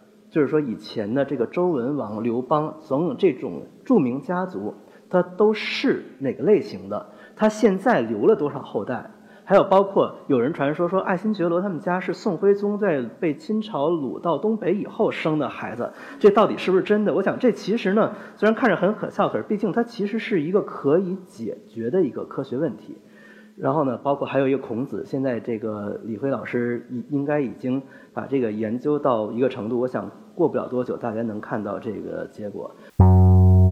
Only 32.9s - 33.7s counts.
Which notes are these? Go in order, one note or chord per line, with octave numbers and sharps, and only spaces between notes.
F#2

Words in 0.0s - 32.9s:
就是说，以前的这个周文王、刘邦等等这种著名家族，他都是哪个类型的？他现在留了多少后代？还有包括有人传说说，爱新觉罗他们家是宋徽宗在被清朝掳到东北以后生的孩子，这到底是不是真的？我想这其实呢，虽然看着很可笑，可是毕竟它其实是一个可以解决的一个科学问题。然后呢，包括还有一个孔子，现在这个李辉老师应应该已经把这个研究到一个程度，我想过不了多久，大家能看到这个结果。